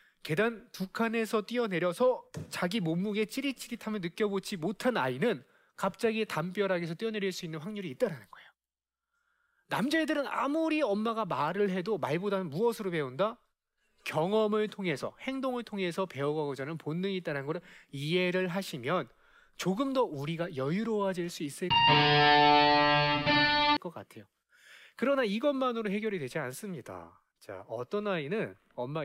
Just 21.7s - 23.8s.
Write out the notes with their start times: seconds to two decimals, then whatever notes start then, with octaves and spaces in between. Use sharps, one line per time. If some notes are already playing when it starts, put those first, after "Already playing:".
21.71 A#5
21.89 D3
23.26 D4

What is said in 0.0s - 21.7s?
계단 두 칸에서 뛰어내려서 자기 몸무게 찌릿찌릿함을 느껴보지 못한 아이는 갑자기 담벼락에서 뛰어내릴 수 있는 확률이 있다는 거예요. 남자애들은 아무리 엄마가 말을 해도 말보다는 무엇으로 배운다? 경험을 통해서 행동을 통해서 배워가고자 하는 본능이 있다는 것을 이해를 하시면 조금 더 우리가 여유로워질 수 있을